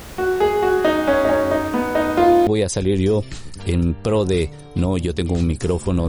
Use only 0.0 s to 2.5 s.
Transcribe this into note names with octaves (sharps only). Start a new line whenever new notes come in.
F#4
G#4
F#4
D#4
C#4
D#4
C#4
D#4
B3
D#4
F4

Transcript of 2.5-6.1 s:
voy a salir yo en pro de, no, yo tengo un micrófono